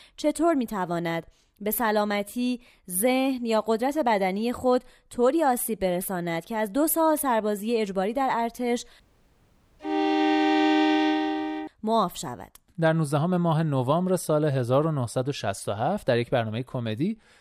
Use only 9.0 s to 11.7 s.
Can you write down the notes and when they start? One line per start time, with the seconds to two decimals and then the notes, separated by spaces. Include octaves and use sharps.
9.84 D#4 G4